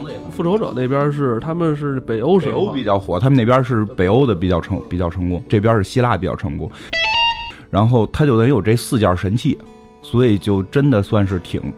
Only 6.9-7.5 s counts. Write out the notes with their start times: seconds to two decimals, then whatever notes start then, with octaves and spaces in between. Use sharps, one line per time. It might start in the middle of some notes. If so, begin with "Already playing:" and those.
6.94 E5
7.04 A5
7.14 A#5